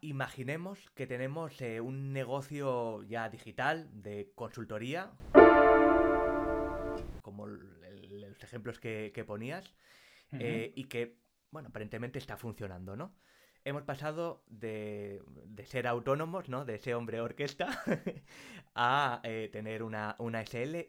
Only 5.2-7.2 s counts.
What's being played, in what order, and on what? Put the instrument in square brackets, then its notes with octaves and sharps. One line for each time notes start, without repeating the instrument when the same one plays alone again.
[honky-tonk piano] D4 E4 F4 A4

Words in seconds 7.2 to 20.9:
como los ejemplos que, ponías, eh, y que, bueno, aparentemente está funcionando, ¿no? Hemos pasado de, ser autónomos, ¿no? De ser hombre orquesta, a eh, tener una, SL